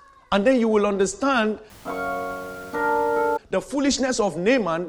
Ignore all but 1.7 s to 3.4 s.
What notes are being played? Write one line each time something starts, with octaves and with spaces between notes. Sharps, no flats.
F#2 F5 C#6
D4 A#4
A4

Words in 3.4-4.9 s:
the foolishness of Naaman